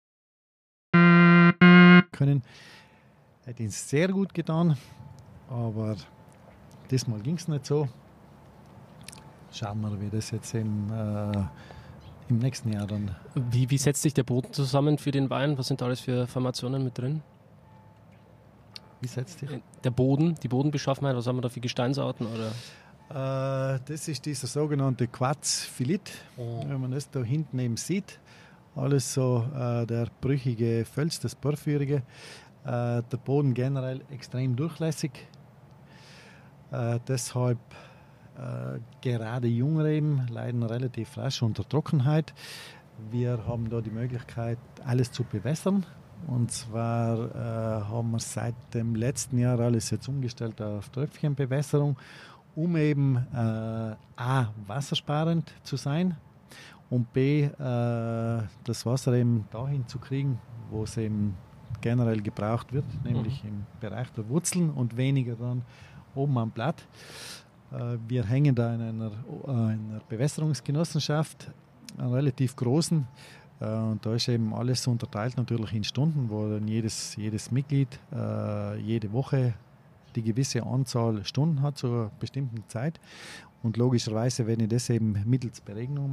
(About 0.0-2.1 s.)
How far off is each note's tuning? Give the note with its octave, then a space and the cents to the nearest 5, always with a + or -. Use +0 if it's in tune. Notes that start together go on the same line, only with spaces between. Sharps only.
F3 -20
F3 +30